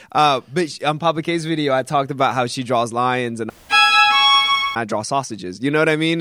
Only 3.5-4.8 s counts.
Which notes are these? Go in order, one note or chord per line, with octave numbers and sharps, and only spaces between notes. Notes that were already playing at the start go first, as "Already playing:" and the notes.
G#5 E6
C#6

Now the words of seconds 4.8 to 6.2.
I draw sausages. You know what I mean?